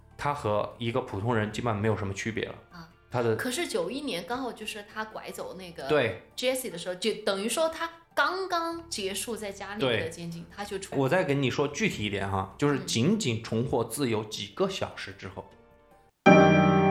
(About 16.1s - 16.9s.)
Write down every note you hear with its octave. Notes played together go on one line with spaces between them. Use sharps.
F#2 D#3 G3 D4 G4 G5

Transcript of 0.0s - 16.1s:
他和一个普通人基本上没有什么区别了啊。他的可是九一年刚好就是他拐走那个对，Jessie 的时候，就等于说他刚刚结束在家里面的监禁，他就出来。我再跟你说具体一点哈，就是嗯仅仅重获自由几个小时之后，